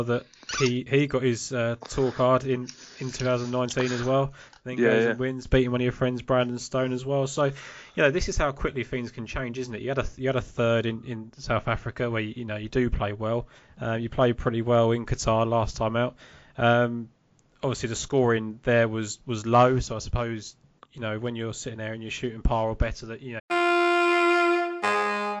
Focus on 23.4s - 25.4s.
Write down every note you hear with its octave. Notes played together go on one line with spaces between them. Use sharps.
F4
G#3